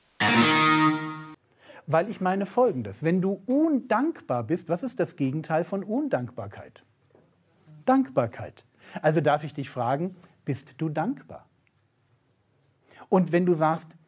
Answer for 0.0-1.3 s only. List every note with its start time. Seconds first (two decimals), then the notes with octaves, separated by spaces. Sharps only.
0.21 G#2
0.28 A#3
0.34 A#2
0.41 D#3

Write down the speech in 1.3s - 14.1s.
Weil ich meine folgendes, wenn du undankbar bist, was ist das Gegenteil von Undankbarkeit? Dankbarkeit. Also darf ich dich fragen, bist du dankbar? Und wenn du sagst,